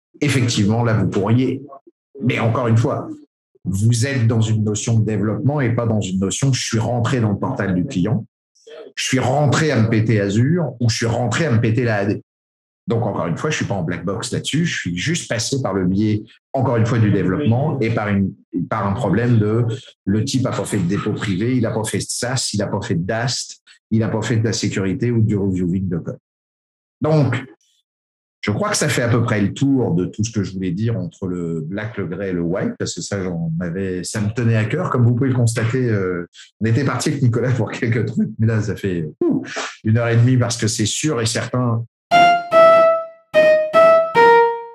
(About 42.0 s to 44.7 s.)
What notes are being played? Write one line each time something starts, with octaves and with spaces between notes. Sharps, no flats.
F5
E5
D#5
E5
A#4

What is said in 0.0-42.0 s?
effectivement, là, vous pourriez. Mais encore une fois, vous êtes dans une notion de développement et pas dans une notion je suis rentré dans le portail du client, je suis rentré à me péter Azure ou je suis rentré à me péter la AD. Donc, encore une fois, je suis pas en black box là-dessus. Je suis juste passé par le biais, encore une fois, du développement et par une, par un problème de le type a pas fait de dépôt privé, il a pas fait de SaaS, il a pas fait de DAST, il a pas fait de la sécurité ou du reviewing de code. Donc, je crois que ça fait à peu près le tour de tout ce que je voulais dire entre le black, le gray et le white, parce que ça, j'en avais, ça me tenait à cœur. Comme vous pouvez le constater, euh, on était parti avec Nicolas pour quelques trucs, mais là, ça fait une heure et demie parce que c'est sûr et certain,